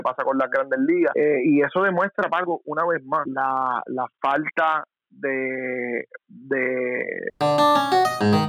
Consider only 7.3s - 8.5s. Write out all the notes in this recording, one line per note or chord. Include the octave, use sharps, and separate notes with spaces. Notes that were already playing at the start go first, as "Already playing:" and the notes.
D3
D4
C#4
F#4
D#5
G#2
D#3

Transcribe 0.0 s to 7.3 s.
pasa con las grandes ligas. y eso demuestra, Paco, una vez más, la, la falta de, de